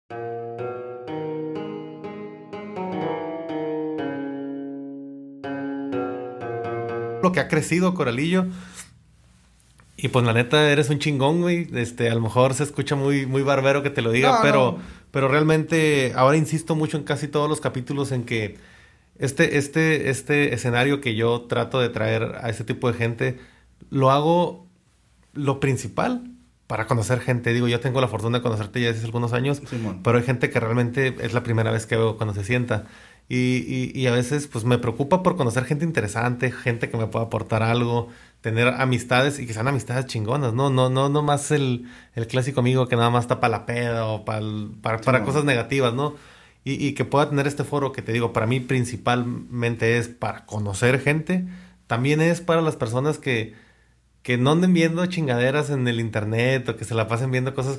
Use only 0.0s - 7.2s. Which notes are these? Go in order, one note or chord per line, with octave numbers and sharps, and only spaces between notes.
A#2
B2
D#3
G#3
G#3
G#3
F#3
D#3
E3
D#3
C#3
C#3
B2
A#2
A#2
A#2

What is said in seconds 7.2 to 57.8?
lo que ha crecido Coralillo. Y pues la neta, eres un chingón, güey. Este, a lo mejor se escucha muy, muy barbero que te lo diga, No, pero, pero realmente ahora insisto mucho en casi todos los capítulos en que este, este, este escenario que yo trato de traer a ese tipo de gente, lo hago lo principal para conocer gente. Digo, yo tengo la fortuna de conocerte ya hace algunos años, Simón. pero hay gente que realmente es la primera vez que veo cuando se sienta. Y, y, y a veces pues me preocupa por conocer gente interesante, gente que me pueda aportar algo, tener amistades y que sean amistades chingonas, ¿no? No, no, no más el, el clásico amigo que nada más está para la peda o para, para Simón. cosas negativas, ¿no? Y, y que pueda tener este foro que te digo, para mí principalmente es para conocer gente, también es para las personas que, que no anden viendo chingaderas en el internet o que se la pasen viendo cosas